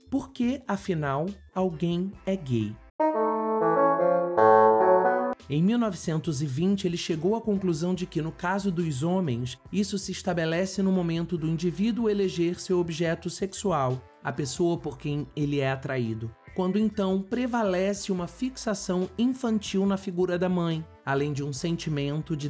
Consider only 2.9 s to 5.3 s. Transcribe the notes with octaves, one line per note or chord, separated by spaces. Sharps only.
D#4
A3
E3
C#4
F3
A2
F#3
B3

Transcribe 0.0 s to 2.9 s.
Por que, afinal, alguém é gay?